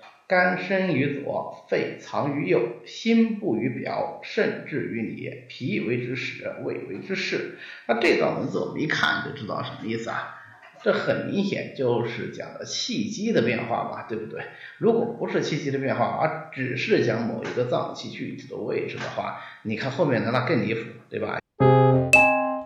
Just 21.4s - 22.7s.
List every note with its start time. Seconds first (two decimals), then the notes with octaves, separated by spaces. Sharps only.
21.60 C3 G#4
21.92 F2
22.13 C4 D#5 G#5 E7